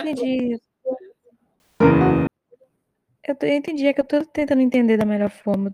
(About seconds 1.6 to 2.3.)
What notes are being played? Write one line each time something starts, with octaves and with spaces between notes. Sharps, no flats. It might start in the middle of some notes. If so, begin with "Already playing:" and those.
F#1 E2 C#3 A#4
F#4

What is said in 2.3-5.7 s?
Eu, entendi, é que eu estou tentando entender da melhor forma.